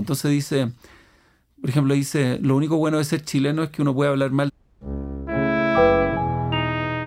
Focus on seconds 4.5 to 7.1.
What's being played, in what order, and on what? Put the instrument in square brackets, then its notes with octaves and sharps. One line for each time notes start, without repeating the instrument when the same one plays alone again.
[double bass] C#2
[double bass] C#3 A3 [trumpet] E4
[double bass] F#1 [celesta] B4 G5 D6
[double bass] E2 B2 [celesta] G#5
[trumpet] D#4 [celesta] F7